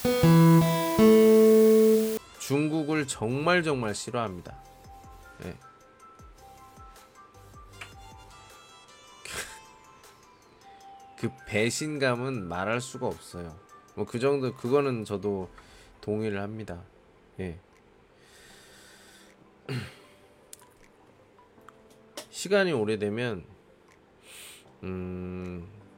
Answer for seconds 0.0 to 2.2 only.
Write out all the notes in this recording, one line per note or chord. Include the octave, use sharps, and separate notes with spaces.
B3
E3
E4
A3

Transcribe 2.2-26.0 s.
중국을 정말 정말 싫어합니다. 그 배신감은 말할 수가 없어요. 뭐 그 정도 그거는 저도 동의를 합니다. 예. 시간이 오래되면 음,